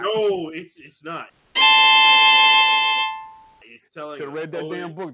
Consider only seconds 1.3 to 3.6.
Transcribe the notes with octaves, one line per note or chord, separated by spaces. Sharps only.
A5 C6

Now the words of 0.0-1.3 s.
No, it's it's not.